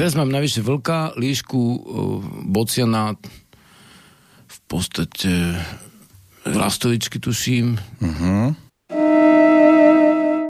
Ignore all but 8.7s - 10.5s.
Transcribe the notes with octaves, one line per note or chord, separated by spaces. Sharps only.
D#4 E5